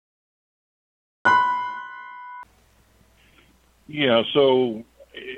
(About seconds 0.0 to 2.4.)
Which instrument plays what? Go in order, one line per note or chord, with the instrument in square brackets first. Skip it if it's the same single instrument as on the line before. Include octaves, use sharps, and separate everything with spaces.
[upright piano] B5 C6 F#6